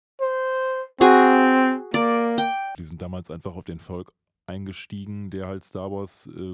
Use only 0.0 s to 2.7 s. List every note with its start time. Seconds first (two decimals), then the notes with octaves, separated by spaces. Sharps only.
0.21 C5
1.01 C4 F#4 G#4 G#5
1.94 A#3 D5
2.38 G5